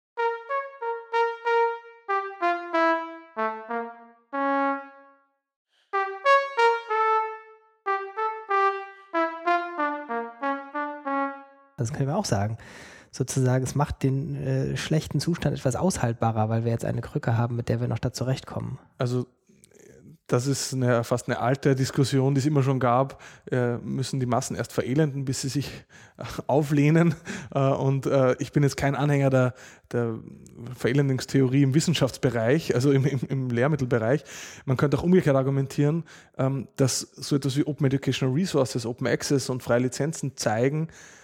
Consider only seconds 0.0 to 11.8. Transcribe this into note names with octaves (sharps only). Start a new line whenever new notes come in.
A#4
C#5
A#4
A#4
A#4
G4
F4
E4
A3
A#3
C#4
G4
C#5
A#4
A4
G4
A4
G4
E4
F4
D4
A#3
C#4
D4
C#4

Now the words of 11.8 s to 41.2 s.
Das können wir auch sagen. Sozusagen, es macht den äh, schlechten Zustand etwas aushaltbarer, weil wir jetzt eine Krücke haben, mit der wir noch da zurechtkommen. Also das ist eine, fast eine alte Diskussion, die es immer schon gab. Äh, müssen die Massen erst verelenden, bis sie sich auflehnen? Äh, und äh, ich bin jetzt kein Anhänger der, der Verelendungstheorie im Wissenschaftsbereich, also im, im, im Lehrmittelbereich. Man könnte auch umgekehrt argumentieren, ähm, dass so etwas wie Open Educational Resources, Open Access und freie Lizenzen zeigen,